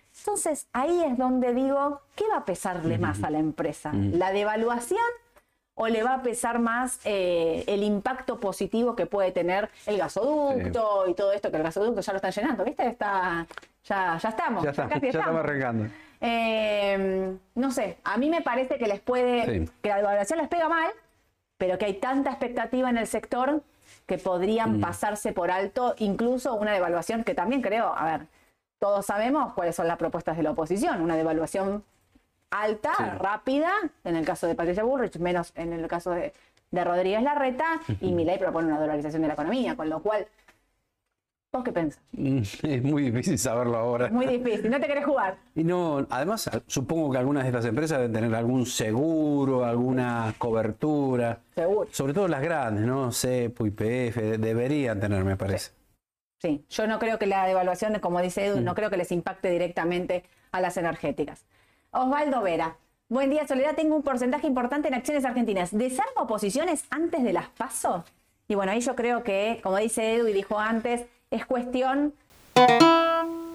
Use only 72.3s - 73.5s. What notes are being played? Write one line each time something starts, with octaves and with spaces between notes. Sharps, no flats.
B3
A#3
E4